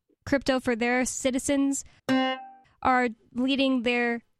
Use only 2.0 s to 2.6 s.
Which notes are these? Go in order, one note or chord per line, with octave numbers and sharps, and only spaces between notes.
C4